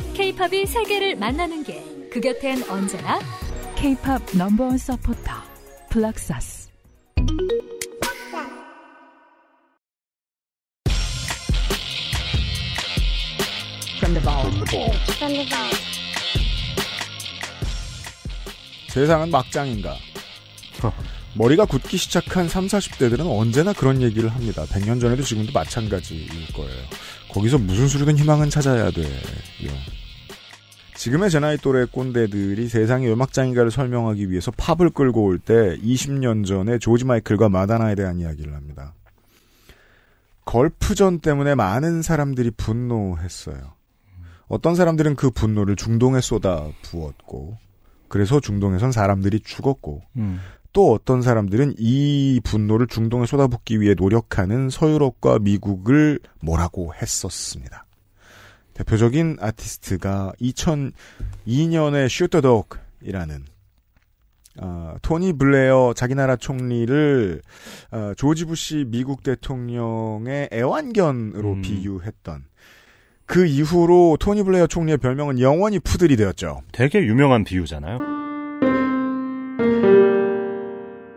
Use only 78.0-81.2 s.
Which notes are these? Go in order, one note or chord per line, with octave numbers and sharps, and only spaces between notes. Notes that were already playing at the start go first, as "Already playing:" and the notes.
Already playing: D4
C4
A#3
G3